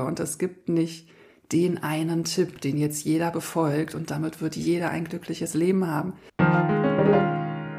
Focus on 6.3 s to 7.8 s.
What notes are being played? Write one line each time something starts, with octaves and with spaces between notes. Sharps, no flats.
D#3 F3
F4
G#3
C#4
D#3 G3
G#3
G3 F4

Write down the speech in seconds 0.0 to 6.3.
Und es gibt nicht den einen Tipp, den jetzt jeder befolgt und damit wird jeder ein glückliches Leben haben.